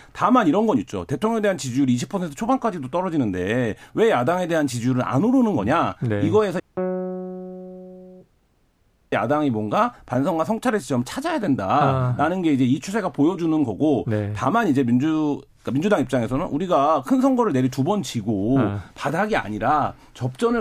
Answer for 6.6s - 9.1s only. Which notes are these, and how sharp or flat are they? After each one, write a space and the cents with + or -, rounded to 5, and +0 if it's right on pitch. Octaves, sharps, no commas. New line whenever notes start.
F#3 -10